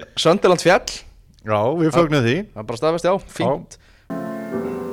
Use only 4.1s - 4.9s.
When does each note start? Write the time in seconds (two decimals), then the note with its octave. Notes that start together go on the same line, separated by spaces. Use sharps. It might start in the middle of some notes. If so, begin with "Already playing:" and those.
Already playing: C#3 F3 A3 C4
4.52 E2 B2 G3 C4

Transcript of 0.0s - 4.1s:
Söndiland fjall Já, við fögnum því Það er bara staðfest, já, fínt